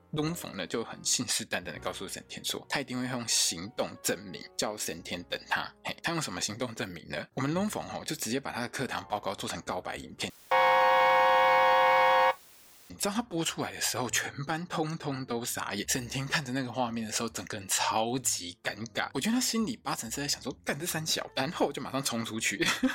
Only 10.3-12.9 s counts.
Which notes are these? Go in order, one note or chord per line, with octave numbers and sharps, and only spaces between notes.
C5 F#5 G#5 A#5 C#6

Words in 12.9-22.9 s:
你知道他播出来的时候，全班通通都傻眼。沈田看着那个画面的时候，整个人超级尴尬。我觉得他心里八成是在想说，干这三小，然后就马上冲出去。